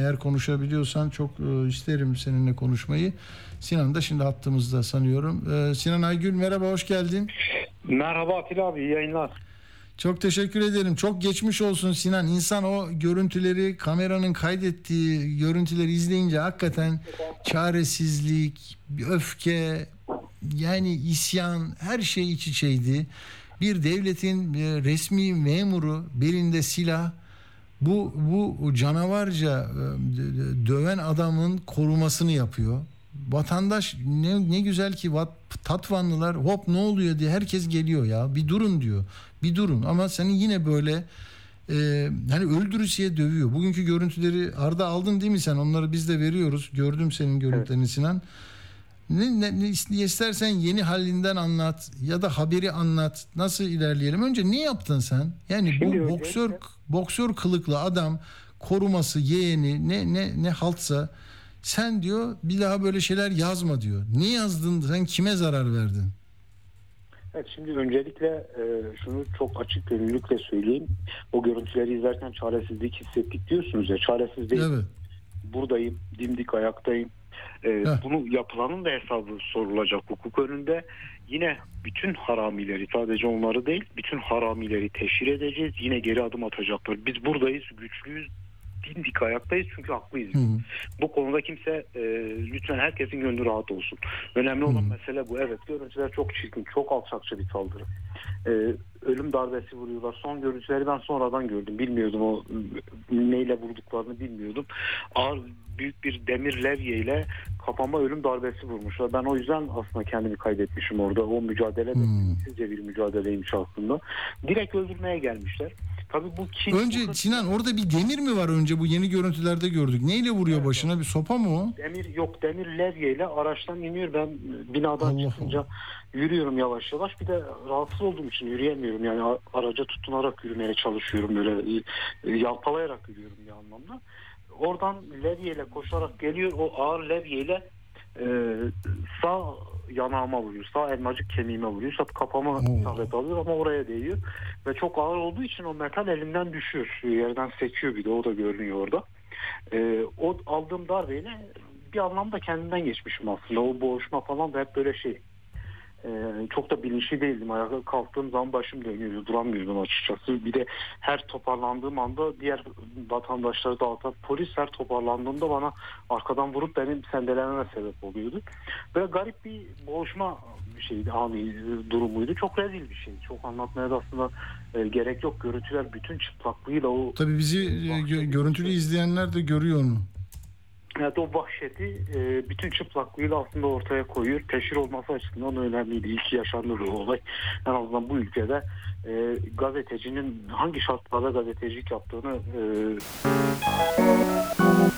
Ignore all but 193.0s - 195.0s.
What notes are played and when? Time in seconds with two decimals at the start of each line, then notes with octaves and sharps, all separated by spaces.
193.25 C#3 A3 G4
193.62 G1 G#5 D#7
193.79 B4 E5
193.98 F#3 A#3 D4 C#5
194.29 E5
194.59 F3 G3 B3 C#6 F#6